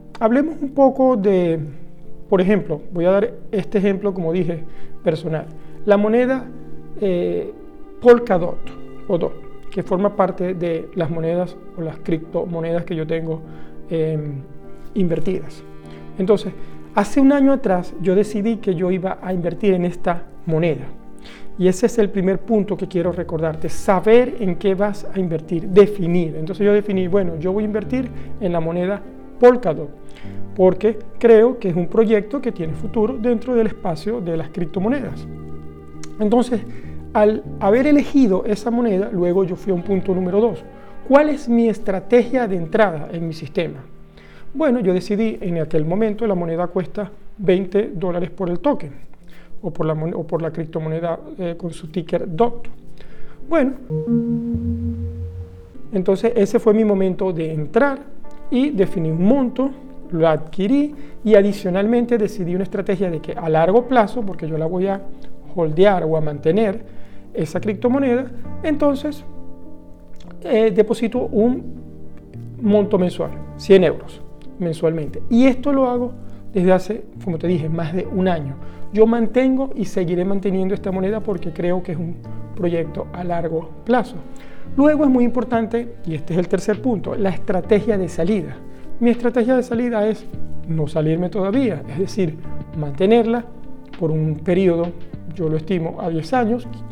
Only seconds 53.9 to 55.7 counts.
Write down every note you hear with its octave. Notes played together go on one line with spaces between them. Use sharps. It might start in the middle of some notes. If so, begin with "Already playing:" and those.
Already playing: D#3 A#4
A#3
F2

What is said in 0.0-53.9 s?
hablemos un poco de, por ejemplo, voy a dar este ejemplo, como dije, personal. La moneda eh, Polkadot o DOT, que forma parte de las monedas o las criptomonedas que yo tengo em, invertidas. Entonces, hace un año atrás yo decidí que yo iba a invertir en esta moneda. Y ese es el primer punto que quiero recordarte, saber en qué vas a invertir, definir. Entonces yo definí, bueno, yo voy a invertir en la moneda Polkadot, porque creo que es un proyecto que tiene futuro dentro del espacio de las criptomonedas. Entonces, al haber elegido esa moneda, luego yo fui a un punto número dos. ¿Cuál es mi estrategia de entrada en mi sistema? Bueno, yo decidí en aquel momento la moneda cuesta 20 dólares por el token o por la, o por la criptomoneda eh, con su ticker DOT. Bueno,